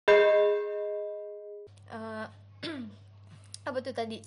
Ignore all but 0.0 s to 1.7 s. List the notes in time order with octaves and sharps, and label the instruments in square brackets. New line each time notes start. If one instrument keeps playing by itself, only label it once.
[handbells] G#4 D#5 B5 G6 C7